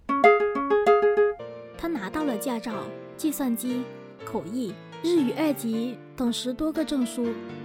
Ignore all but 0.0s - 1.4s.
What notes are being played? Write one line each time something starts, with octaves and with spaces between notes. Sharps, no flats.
C#4
G#4 F5
G#4
C#4
G#4
G#4 F5
G#4
G#4